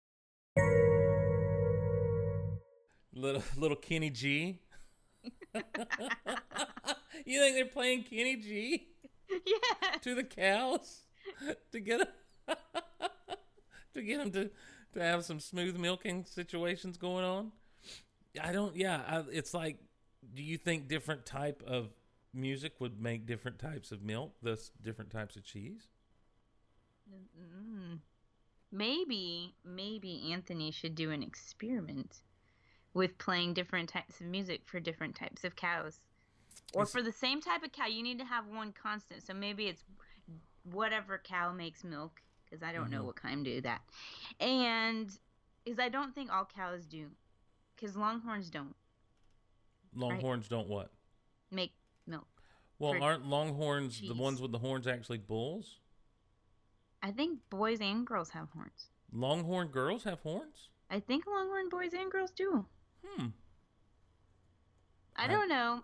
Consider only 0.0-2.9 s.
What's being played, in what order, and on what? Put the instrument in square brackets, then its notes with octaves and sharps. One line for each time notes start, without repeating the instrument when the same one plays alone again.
[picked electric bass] A1 G2 D#3 [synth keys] A#4 B4 C#5